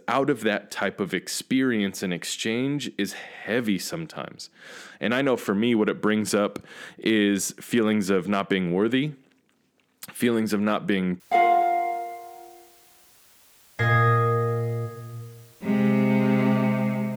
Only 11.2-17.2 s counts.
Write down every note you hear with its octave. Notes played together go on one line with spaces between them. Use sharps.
F4 A#4 F5 F#5
A#2 D#5 D#6 G#6 A#6 C7
C3 G#3